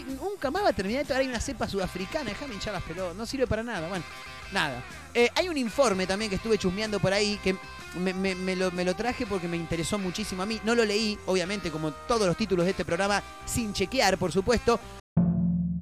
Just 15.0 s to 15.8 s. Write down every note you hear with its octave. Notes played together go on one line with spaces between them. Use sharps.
D#1 F3 A3 C#4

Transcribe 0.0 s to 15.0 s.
nunca más va a terminar esto. Ahora hay una cepa sudafricana. Déjame hinchar las pelotas. No sirve para nada. Bueno, nada. Eh, hay un informe también que estuve chusmeando por ahí que me, me- me lo, me lo traje porque me interesó muchísimo a mí. No lo leí, obviamente, como todos los títulos de este programa, sin chequear, por supuesto.